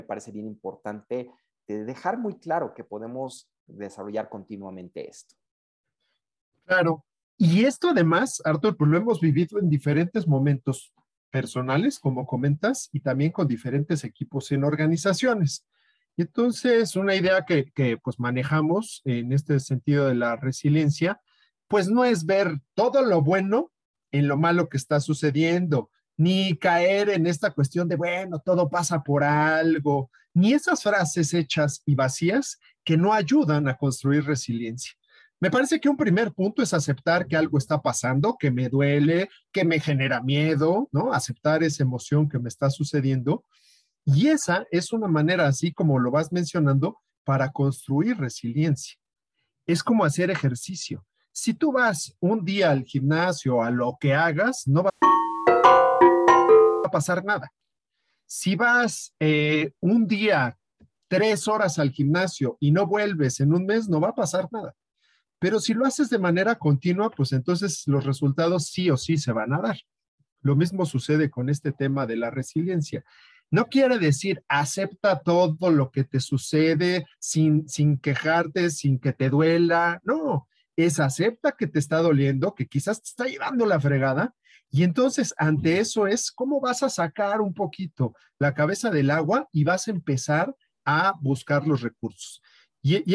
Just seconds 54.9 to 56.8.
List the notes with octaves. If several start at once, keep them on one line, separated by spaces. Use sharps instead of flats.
E4 C#6
A#4 B4 F5
C5 F#5 G5 B5 C6 D6
F4
B4 E5 G5 B5 C6
A4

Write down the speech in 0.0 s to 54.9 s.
parece bien importante dejar muy claro que podemos desarrollar continuamente esto. Claro. Y esto además, Arthur, pues lo hemos vivido en diferentes momentos personales, como comentas, y también con diferentes equipos en organizaciones. entonces, una idea que, que, pues manejamos en este sentido de la resiliencia, pues no es ver todo lo bueno en lo malo que está sucediendo, ni caer en esta cuestión de, bueno, todo pasa por algo, ni esas frases hechas y vacías que no ayudan a construir resiliencia. Me parece que un primer punto es aceptar que algo está pasando, que me duele, que me genera miedo, ¿no? Aceptar esa emoción que me está sucediendo. Y esa es una manera, así como lo vas mencionando, para construir resiliencia. Es como hacer ejercicio. Si tú vas un día al gimnasio, a lo que hagas, no va